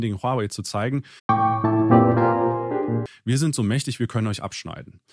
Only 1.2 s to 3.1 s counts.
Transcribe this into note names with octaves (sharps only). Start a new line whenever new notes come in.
A2 G5 C#6 D6
A2 E4 A5
F#2 A#2 C4 G4 B4 D5
F4 A#4 C5 G#5 A#5 C6
D4 G4 G#4
A#2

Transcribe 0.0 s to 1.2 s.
Dingen Huawei, zu zeigen,